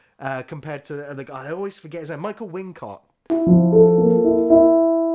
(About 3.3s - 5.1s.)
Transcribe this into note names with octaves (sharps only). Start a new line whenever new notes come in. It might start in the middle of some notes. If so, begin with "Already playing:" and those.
Already playing: E4
F3
A4
A#3
E4
E4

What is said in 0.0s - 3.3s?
uh, compared to the guy. I always forget his name, Michael Wincott.